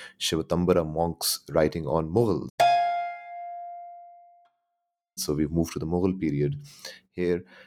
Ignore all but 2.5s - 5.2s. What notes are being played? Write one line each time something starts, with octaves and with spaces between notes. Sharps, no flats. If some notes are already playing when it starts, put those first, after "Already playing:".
F5 G#5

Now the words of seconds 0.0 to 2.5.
Shvetambara monks writing on Mughal.